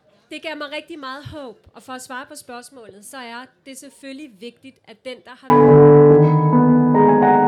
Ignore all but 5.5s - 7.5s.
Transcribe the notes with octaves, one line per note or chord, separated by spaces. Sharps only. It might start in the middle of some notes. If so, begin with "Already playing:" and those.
Already playing: D3 B3 G#5 B5
D3
D#3
B3
G#3 A#5
G#5
F#5 A#5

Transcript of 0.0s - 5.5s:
det gav mig rigtig meget håb. Og for at svare på spørgsmålet, så er det selvfølgelig vigtigt, at den, der har